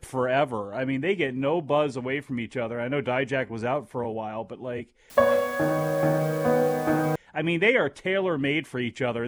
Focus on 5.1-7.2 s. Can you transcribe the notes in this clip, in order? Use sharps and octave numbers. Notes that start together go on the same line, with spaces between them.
B3 C#5
D#3
D#3
B3
D#3